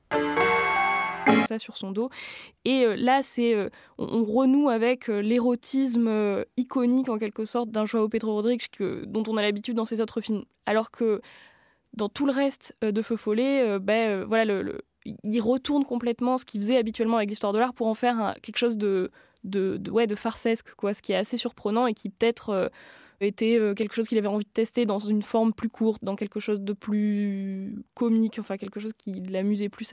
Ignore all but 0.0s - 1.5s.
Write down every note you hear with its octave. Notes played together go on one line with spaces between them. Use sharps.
F2 D4 A4
C2 F2 A#4 C#6
G5
A#1 A3 B3 C#4 G#4 C7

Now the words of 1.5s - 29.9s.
ça sur son dos. Et là, c'est on renoue avec euh, l'érotisme euh, iconique en quelque sorte d'un Joao Pedro Rodrigues que, dont on a l'habitude dans ses autres films. Alors que dans tout le reste euh, de Feu Follet, ben, voilà, il retourne complètement ce qu'il faisait habituellement avec l'histoire de l'art pour en faire quelque chose de, ouais, de farcesque, quoi, ce qui est assez surprenant et qui peut-être était euh, quelque chose qu'il avait envie de tester dans une forme plus courte, dans quelque chose de plus comique, enfin quelque chose qui l'amusait plus